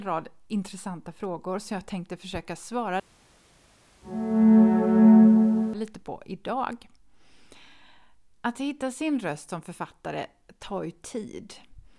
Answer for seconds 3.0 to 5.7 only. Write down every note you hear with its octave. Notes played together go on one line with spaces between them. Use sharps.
F#3 A3